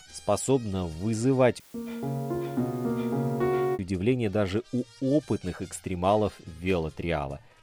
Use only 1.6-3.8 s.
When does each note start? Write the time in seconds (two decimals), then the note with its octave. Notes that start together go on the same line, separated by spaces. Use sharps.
1.74 A#3
2.02 C#3
2.30 F4
2.57 B2
2.85 A#3
3.12 C#3
3.40 F#4